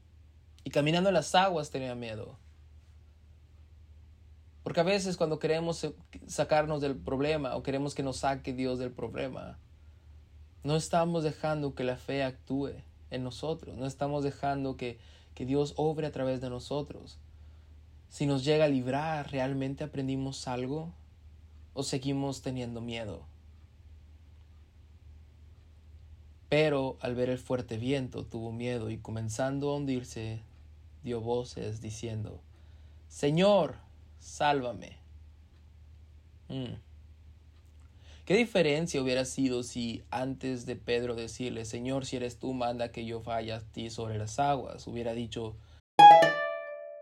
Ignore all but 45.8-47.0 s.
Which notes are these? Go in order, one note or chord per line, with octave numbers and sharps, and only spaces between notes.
G#5
E5
D5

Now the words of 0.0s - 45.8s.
y caminando en las aguas tenía miedo. Porque a veces cuando queremos sacarnos del problema o queremos que nos saque Dios del problema, no estamos dejando que la fe actúe en nosotros, no estamos dejando que, que Dios obre a través de nosotros. Si nos llega a librar, ¿realmente aprendimos algo o seguimos teniendo miedo? Pero al ver el fuerte viento tuvo miedo y comenzando a hundirse, dio voces diciendo, Señor, sálvame. Mm. ¿Qué diferencia hubiera sido si antes de Pedro decirle, Señor, si eres tú, manda que yo vaya a ti sobre las aguas, hubiera dicho,